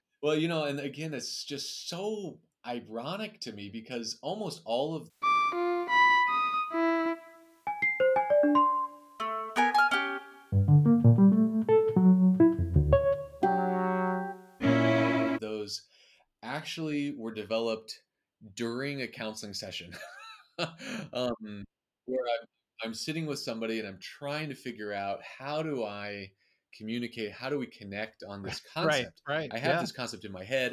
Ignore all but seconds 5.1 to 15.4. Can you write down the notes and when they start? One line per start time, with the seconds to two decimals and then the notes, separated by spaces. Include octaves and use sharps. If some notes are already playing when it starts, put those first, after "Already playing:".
5.24 D6
5.55 F4
5.90 B5
6.29 D#6
6.73 E4
7.67 G#5
7.82 C7
8.00 C5
8.16 G#5
8.30 D5
8.43 D4
8.55 C6
9.20 A3
9.56 B3 A#4 G#5
9.74 G#5 F6
9.91 C#4 G4
10.52 G2
10.68 D3
10.86 A#3
11.04 A#2
11.18 G3
11.32 A3
11.69 A4
11.96 F#3
12.40 E4
12.59 F2
12.76 D2
12.93 C#5
13.43 F#3 G4
14.62 A#2 C#4 E4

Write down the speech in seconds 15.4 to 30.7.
those actually were developed during a counseling session, um, where I'm, I'm sitting with somebody and I'm trying to figure out how do I communicate, how do we connect on this concept. right I have yeah. this concept in my head.